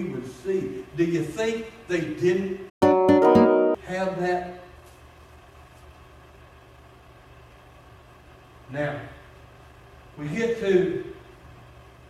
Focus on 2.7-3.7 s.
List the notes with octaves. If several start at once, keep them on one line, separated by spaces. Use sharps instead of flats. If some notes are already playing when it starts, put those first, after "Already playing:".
F#3 D4
D4
B3 D#4 A#4
A#3